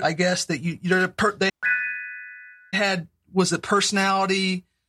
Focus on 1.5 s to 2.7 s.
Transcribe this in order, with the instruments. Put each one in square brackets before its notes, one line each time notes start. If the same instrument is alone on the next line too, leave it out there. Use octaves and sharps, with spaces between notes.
[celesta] F#6 G#6 A6 B6 D#7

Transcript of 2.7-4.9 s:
had, was it personality